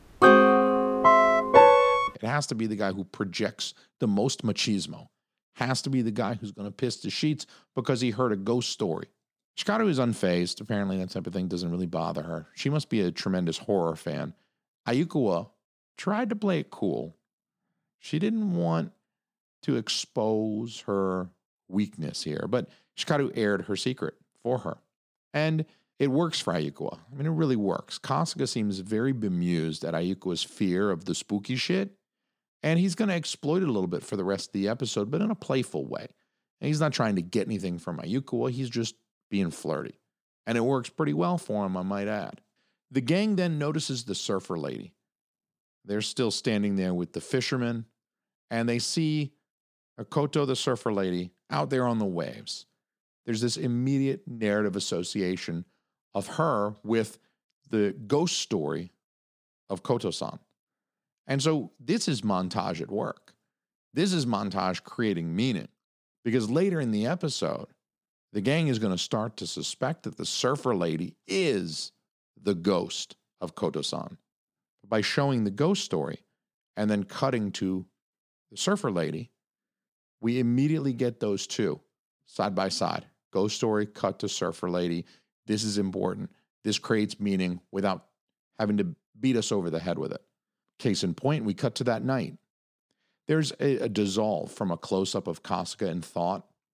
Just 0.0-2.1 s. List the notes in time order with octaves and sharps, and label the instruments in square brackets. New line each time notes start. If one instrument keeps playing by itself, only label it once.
[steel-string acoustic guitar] G#3 C4 F#4 [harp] C#6 D#6 G6
[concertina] E5 [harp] C6
[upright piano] B4 C#5 A5 [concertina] C#6